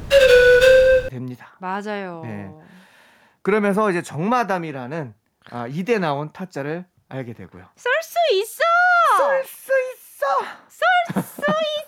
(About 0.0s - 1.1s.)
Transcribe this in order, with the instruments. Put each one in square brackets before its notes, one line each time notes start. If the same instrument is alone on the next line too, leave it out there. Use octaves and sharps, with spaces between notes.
[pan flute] C#5
C5
B4
C5